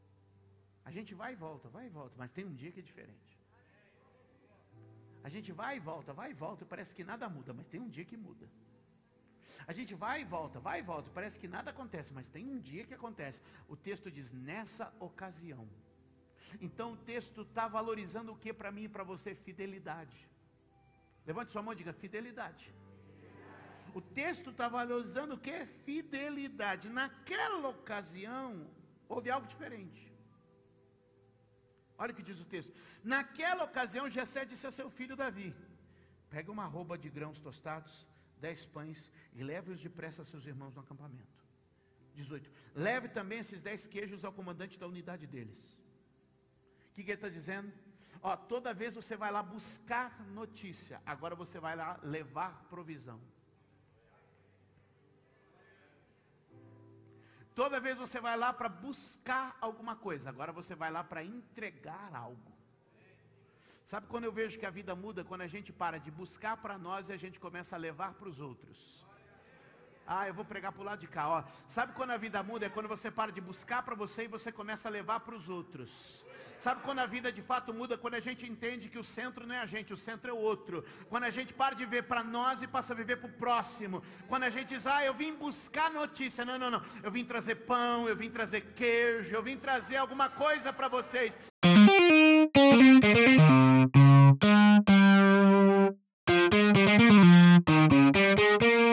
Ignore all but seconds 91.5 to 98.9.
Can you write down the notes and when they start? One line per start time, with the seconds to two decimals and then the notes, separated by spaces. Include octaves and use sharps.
91.64 F3
91.76 G#3
91.87 G4
91.99 F4
92.09 D#4
92.56 C#4
92.72 A#3
92.80 C4
93.03 G#3
93.15 A#3
93.26 C4
93.39 D#3
93.50 C3
93.96 C#3
94.43 G#3
94.89 G3
96.29 F3
96.53 G#3
96.76 G3
96.87 G#3
96.99 A#3
97.10 G#3
97.18 G3
97.23 F3
97.69 D#3
97.91 C#3
98.15 G3
98.38 G#3
98.62 A#3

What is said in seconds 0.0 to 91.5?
A gente vai e volta, vai e volta, mas tem um dia que é diferente. A gente vai e volta, vai e volta, parece que nada muda, mas tem um dia que muda. A gente vai e volta, vai e volta, parece que nada acontece, mas tem um dia que acontece. O texto diz nessa ocasião. Então o texto está valorizando o que para mim e para você? Fidelidade. Levante sua mão e diga fidelidade. O texto está valorizando o que? Fidelidade. Naquela ocasião, houve algo diferente. Olha o que diz o texto. Naquela ocasião, Jessé disse a seu filho Davi: Pega uma roupa de grãos tostados, dez pães, e leve-os depressa a seus irmãos no acampamento. 18. Leve também esses dez queijos ao comandante da unidade deles. Que, que ele está dizendo? Ó, toda vez você vai lá buscar notícia, agora você vai lá levar provisão. Toda vez você vai lá para buscar alguma coisa, agora você vai lá para entregar algo. Sabe quando eu vejo que a vida muda? Quando a gente para de buscar para nós e a gente começa a levar para os outros. Ah, eu vou pregar para o lado de cá. Ó. Sabe quando a vida muda? É quando você para de buscar para você e você começa a levar para os outros. Sabe quando a vida de fato muda? Quando a gente entende que o centro não é a gente, o centro é o outro. Quando a gente para de ver para nós e passa a viver para o próximo. Quando a gente diz, ah, eu vim buscar notícia. Não, não, não. Eu vim trazer pão, eu vim trazer queijo, eu vim trazer alguma coisa para vocês.